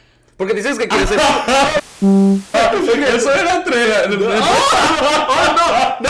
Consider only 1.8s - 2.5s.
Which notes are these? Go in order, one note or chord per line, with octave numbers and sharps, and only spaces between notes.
G3